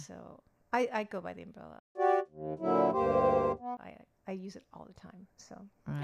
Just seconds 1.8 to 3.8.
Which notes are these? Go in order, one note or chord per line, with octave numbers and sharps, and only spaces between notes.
F#4 G4 D5
D#2
A#2 D3 F#3 E4
D2 G2 A#3 G4 C5
B3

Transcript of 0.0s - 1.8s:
So I, I go by the umbrella.